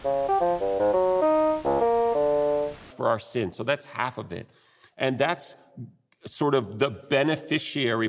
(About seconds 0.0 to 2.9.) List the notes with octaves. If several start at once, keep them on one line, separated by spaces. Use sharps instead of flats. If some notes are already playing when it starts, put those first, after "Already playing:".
C#3
G4
F3
G2
G#2
F#3
D#4
C#2
A#3
D3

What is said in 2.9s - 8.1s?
for our sin. So that's half of it. And that's sort of the beneficiary